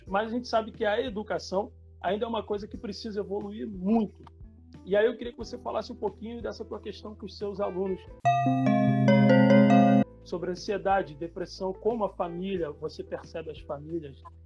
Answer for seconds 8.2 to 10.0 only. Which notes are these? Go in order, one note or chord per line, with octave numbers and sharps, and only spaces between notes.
C3 F5
C4
G#3 D#5
C3
G#3 C#5
C4 C5
G#3 C#5
C4 F5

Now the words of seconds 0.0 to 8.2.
Mas a gente sabe que a educação ainda é uma coisa que precisa evoluir muito. E aí eu queria que você falasse um pouquinho dessa tua questão com os seus alunos